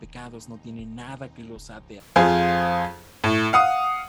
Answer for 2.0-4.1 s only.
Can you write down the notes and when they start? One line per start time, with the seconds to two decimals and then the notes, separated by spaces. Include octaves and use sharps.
2.16 F2 F4 G#4 C5
3.24 A2
3.53 F5 F#5 D#6